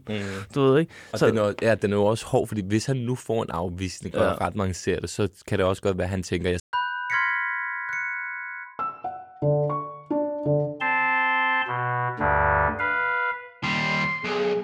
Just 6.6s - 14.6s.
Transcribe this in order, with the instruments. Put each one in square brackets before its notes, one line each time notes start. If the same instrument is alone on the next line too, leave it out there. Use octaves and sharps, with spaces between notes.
[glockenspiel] B5 F#6 G6
C6 F6 G#6 A#6 B6 C#7
F#6 C#7
[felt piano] E6
F#5
D3
C#6
D4
D3
[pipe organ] C4 A5 C6
B2
D2 G2 D3
B4 F5
[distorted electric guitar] D#2 G3 [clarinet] C6
[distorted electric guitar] B1 [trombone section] G#4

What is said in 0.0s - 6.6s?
Mm. Du ved, ikke? Og Så, den er, ja, den er jo også hård, fordi hvis han nu får en afvisning, og Ja. ret mange ser det, så kan det også godt være, at han tænker, at jeg